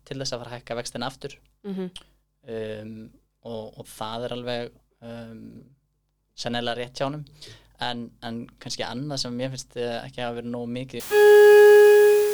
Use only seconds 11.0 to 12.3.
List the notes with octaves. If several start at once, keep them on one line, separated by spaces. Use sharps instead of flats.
G#4